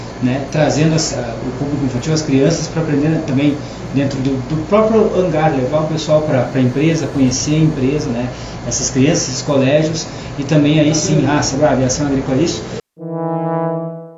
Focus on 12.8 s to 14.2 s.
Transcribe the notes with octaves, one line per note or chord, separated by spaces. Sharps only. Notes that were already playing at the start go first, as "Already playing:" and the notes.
D#3 E3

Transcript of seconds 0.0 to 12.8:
né, trazendo o público infantil, as crianças, para aprender também dentro do, do, próprio hangar, levar o pessoal para a empresa, conhecer a empresa, né, essas crianças, esses colégios, e também aí sim, ah, sabe, a aviação agrícola é isso,